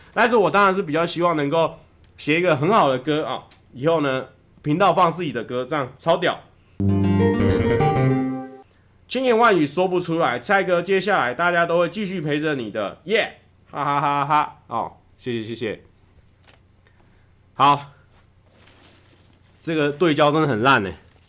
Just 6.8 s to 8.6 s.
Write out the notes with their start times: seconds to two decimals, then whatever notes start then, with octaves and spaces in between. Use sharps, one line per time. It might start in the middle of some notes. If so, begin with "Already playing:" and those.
Already playing: G2
6.89 F3
7.04 F3
7.19 A#4
7.34 A#3
7.39 G2
7.49 F2 A#3
7.59 A2
7.64 A#4
7.70 A#2
7.80 D3 G4
7.95 C3 C4
8.10 G4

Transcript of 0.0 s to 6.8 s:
但是我当然是比较希望能够写一个很好的歌啊，以后呢频道放自己的歌，这样超屌，